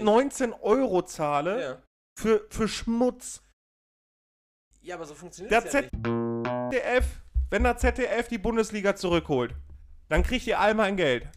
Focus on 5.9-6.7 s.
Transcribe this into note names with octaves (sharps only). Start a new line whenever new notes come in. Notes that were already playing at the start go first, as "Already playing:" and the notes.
A2
A#2
B2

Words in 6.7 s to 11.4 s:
ZDF, wenn der ZDF die Bundesliga zurückholt, dann kriegt ihr all mein Geld.